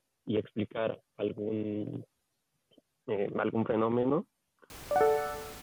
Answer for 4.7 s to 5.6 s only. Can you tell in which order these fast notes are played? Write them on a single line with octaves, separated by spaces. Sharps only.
D5 F#5 A4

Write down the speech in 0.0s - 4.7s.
y explicar algún, eh, algún fenómeno